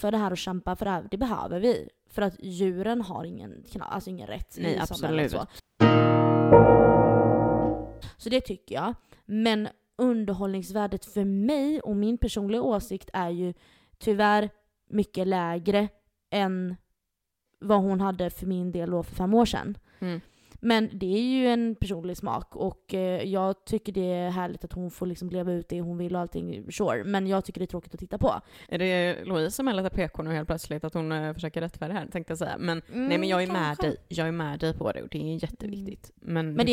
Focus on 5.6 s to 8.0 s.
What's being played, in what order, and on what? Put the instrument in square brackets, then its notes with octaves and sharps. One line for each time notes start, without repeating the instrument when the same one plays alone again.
[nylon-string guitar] A#2 D#3 D#4
[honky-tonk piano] A1 A#4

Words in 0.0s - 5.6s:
för det här och kämpar för det här. Det behöver vi. För att djuren har ingen, alltså ingen rätt Nej, absolut. Så.